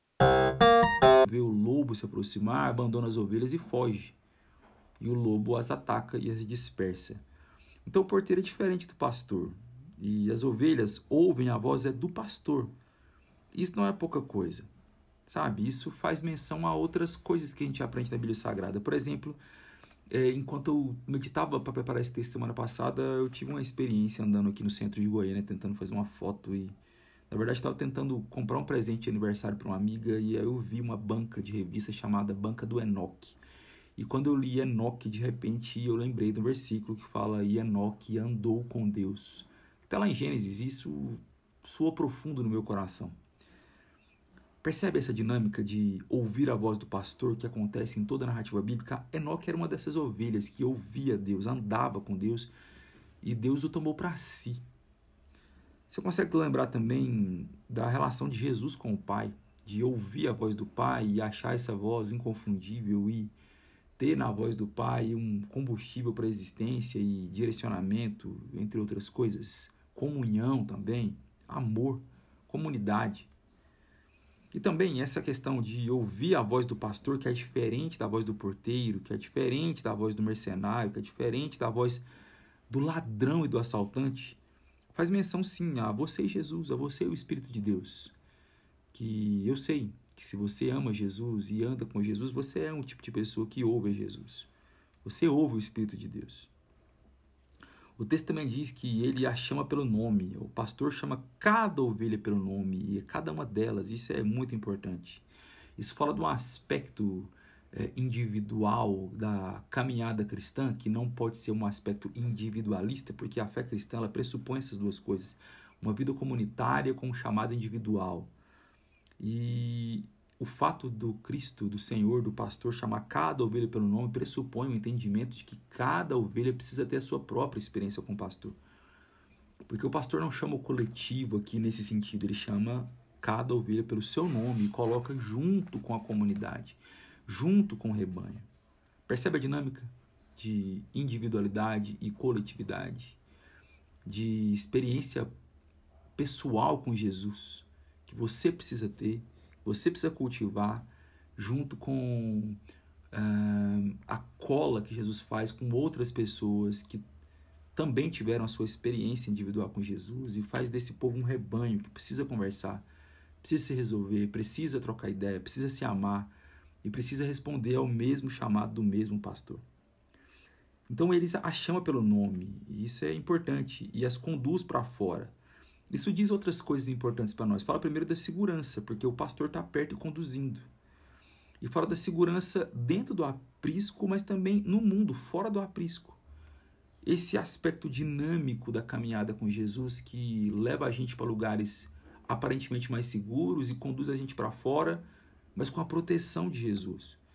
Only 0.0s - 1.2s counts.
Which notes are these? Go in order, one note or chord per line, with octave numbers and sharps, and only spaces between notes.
C2
A#3
A#5
C3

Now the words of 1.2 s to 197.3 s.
vê o lobo se aproximar, abandona as ovelhas e foge. E o lobo as ataca e as dispersa. Então o porteiro é diferente do pastor. E as ovelhas ouvem a voz é do pastor. Isso não é pouca coisa sabe? Isso faz menção a outras coisas que a gente aprende na Bíblia Sagrada. Por exemplo, é, enquanto eu meditava para preparar esse texto semana passada, eu tive uma experiência andando aqui no centro de Goiânia, tentando fazer uma foto e na verdade estava tentando comprar um presente de aniversário para uma amiga e aí eu vi uma banca de revista chamada Banca do Enoque. E quando eu li Enoque, de repente eu lembrei do versículo que fala e Enoque andou com Deus. Está lá em Gênesis, isso soa profundo no meu coração. Percebe essa dinâmica de ouvir a voz do pastor que acontece em toda a narrativa bíblica? Enoque era uma dessas ovelhas que ouvia Deus, andava com Deus e Deus o tomou para si. Você consegue lembrar também da relação de Jesus com o Pai, de ouvir a voz do Pai e achar essa voz inconfundível e ter na voz do Pai um combustível para a existência e direcionamento, entre outras coisas, comunhão também, amor, comunidade. E também essa questão de ouvir a voz do pastor, que é diferente da voz do porteiro, que é diferente da voz do mercenário, que é diferente da voz do ladrão e do assaltante, faz menção sim a você e Jesus, a você e o Espírito de Deus. Que eu sei que se você ama Jesus e anda com Jesus, você é um tipo de pessoa que ouve Jesus. Você ouve o Espírito de Deus. O texto também diz que ele a chama pelo nome. O pastor chama cada ovelha pelo nome e cada uma delas. Isso é muito importante. Isso fala de um aspecto é, individual da caminhada cristã que não pode ser um aspecto individualista, porque a fé cristã ela pressupõe essas duas coisas: uma vida comunitária com um chamado individual. E o fato do Cristo, do Senhor, do pastor chamar cada ovelha pelo nome pressupõe o um entendimento de que cada ovelha precisa ter a sua própria experiência com o pastor. Porque o pastor não chama o coletivo aqui nesse sentido, ele chama cada ovelha pelo seu nome e coloca junto com a comunidade, junto com o rebanho. Percebe a dinâmica de individualidade e coletividade, de experiência pessoal com Jesus que você precisa ter você precisa cultivar junto com uh, a cola que Jesus faz com outras pessoas que também tiveram a sua experiência individual com Jesus e faz desse povo um rebanho que precisa conversar, precisa se resolver, precisa trocar ideia, precisa se amar e precisa responder ao mesmo chamado do mesmo pastor. Então eles a chama pelo nome, e isso é importante, e as conduz para fora. Isso diz outras coisas importantes para nós. Fala primeiro da segurança, porque o pastor está perto e conduzindo. E fala da segurança dentro do aprisco, mas também no mundo, fora do aprisco. Esse aspecto dinâmico da caminhada com Jesus que leva a gente para lugares aparentemente mais seguros e conduz a gente para fora, mas com a proteção de Jesus,